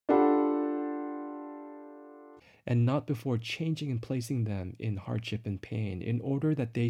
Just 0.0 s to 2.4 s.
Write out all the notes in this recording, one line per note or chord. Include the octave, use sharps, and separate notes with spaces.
D4 F4 G4 A4 F#5 B5